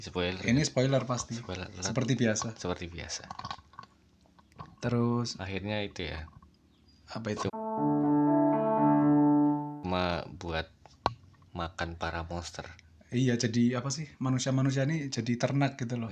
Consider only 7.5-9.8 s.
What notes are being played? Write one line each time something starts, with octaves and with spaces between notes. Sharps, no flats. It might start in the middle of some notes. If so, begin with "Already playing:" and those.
A3
D3
D3
E4
A3
D3
D3